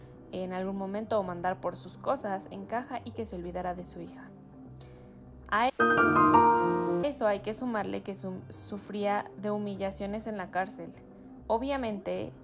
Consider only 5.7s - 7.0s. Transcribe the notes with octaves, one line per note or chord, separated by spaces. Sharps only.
A#3 D#6 G6
G6
D6 F6
D#3
C6 D#6
A#3 A#5 D6
F3
F3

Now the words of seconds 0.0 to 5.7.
en algún momento o mandar por sus cosas en caja y que se olvidara de su hija. A